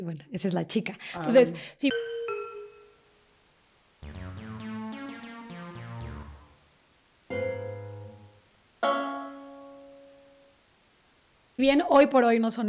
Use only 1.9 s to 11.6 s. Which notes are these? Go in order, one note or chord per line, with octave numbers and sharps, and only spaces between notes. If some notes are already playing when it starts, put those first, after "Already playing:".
A#4
G#4
D2
F#2
A2
A3
C#4
A#3
A#3
F3
A#2
D2
G#2 C#3 B4 C5 F5
C#4 C#5 E5 F5